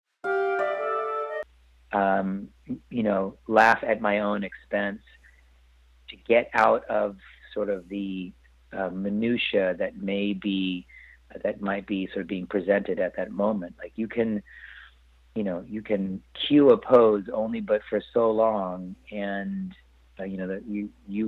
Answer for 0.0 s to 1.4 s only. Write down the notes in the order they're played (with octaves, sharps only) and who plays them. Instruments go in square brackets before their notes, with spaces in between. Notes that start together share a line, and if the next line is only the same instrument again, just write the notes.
[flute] G4 [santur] F5
[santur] D5 [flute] E5
[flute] A4
D#5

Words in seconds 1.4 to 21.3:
um, you know, laugh at my own expense, to get out of sort of the uh, minutia that may be that might be sort of being presented at that moment. Like you can you know you can cue a pose only but for so long and you know that you you